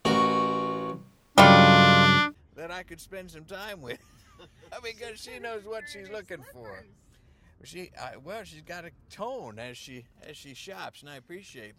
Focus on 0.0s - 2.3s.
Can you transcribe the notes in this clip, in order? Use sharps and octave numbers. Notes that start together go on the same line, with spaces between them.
A1 F#4 A#4
G2 C#3 F#3 G3 D4 D#4 F4 A4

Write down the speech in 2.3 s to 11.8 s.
that I could spend some time with, because she knows what she's looking for. She I, well, she's got a tone as she as she shops, and I appreciate